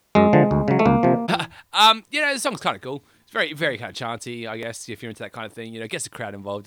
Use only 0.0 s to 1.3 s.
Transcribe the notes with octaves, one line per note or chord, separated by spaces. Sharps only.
F#2 G#3
D3 F3
D2
C#3 F#3
A3
C#2 A#3
C3 F3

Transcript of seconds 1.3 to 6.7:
um, you know, the song's kind of cool. It's very, very kind of chanty, I guess. If you're into that kind of thing, you know, it gets the crowd involved.